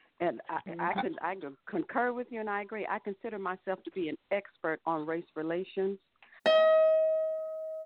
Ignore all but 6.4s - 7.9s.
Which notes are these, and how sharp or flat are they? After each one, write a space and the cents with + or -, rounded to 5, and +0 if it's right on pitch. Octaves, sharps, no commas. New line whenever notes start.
D#5 +35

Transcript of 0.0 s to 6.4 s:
and I, mm-hmm. I can I can concur with you, and I agree. I consider myself to be an expert on race relations.